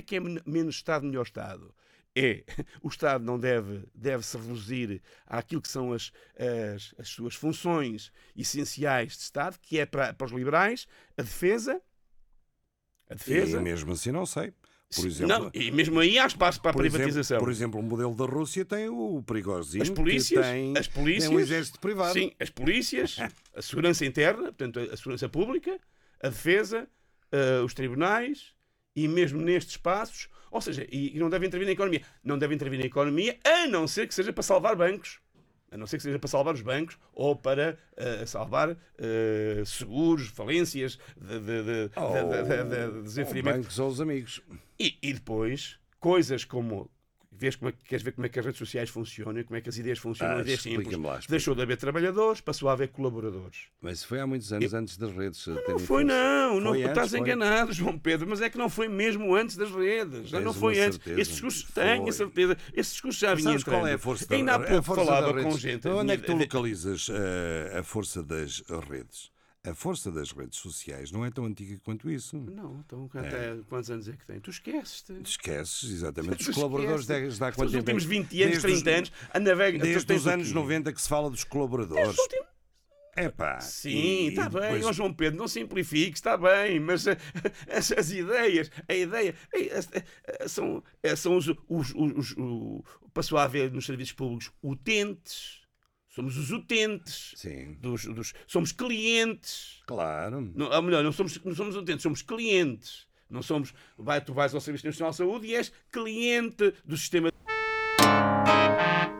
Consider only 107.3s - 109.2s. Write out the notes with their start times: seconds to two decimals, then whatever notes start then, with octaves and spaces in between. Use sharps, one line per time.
107.47 A4
107.99 G#2 C#3 D4
108.46 G#3 D#4 E4 A4 D#5
108.77 D#3 F3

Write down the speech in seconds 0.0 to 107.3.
que é men- menos Estado, melhor Estado? É, o Estado não deve, deve se reduzir àquilo que são as, as, as suas funções essenciais de Estado, que é para, para os liberais a defesa, a defesa, E mesmo assim não sei. Por exemplo, não, e mesmo aí há espaço para a por exemplo- privatização. por exemplo, o modelo da Rússia tem o perigosinho As polícias, tem, as polícias, tem um exército privado. Sim, as polícias, a segurança interna, portanto, a segurança pública, a defesa, eh, os tribunais e mesmo nestes espaços, ou seja, e, e não devem intervir na economia. Não devem intervir na economia, a não ser que seja para salvar bancos. A não ser que seja para salvar os bancos ou para eh, salvar eh, seguros, falências, de, de, de, Ou- de, de, de, de desinferimento. bancos ou os amigos. E, e depois, coisas como. Vês como é, que- queres ver como é que as redes sociais funcionam, como é que as ideias funcionam, Ah, ideias simples. lá. Deixou de haver trabalhadores, passou a haver colaboradores. Mas foi há muitos anos antes das redes. Não foi, não, não Foi antes, estás foi. enganado, João Pedro, mas é que não foi mesmo antes das redes. Já não foi antes. certeza. Esse discurso Foi. tenho certeza. Esse discurso já vinha Sabes qual é a entrando. força da Ainda há pouco falava com gente. Onde é que tu localizas eh, a força das redes? A força das redes sociais não é tão antiga quanto isso. Não, então até quantos anos é que tem? Tu esqueces-te. Esqueces, exatamente. Os colaboradores desde há Nos quanto tempo? é últimos que- 20 anos, desde 30 os- anos, a navega. Desde os anos quê? 90 que se fala dos colaboradores. É pá. Sim, está bem, ó João Pedro, não simplifique, está bem, mas eh, as, as ideias, a ideia, eh, eh, são, são os, os, os, os- o- passou a haver nos serviços públicos utentes, somos os utentes, dos, dos- somos clientes. Claro. Não, ou melhor, não somos, não somos utentes, somos clientes. Não somos, vai, tu vais ao Serviço Nacional de Saúde e és cliente do sistema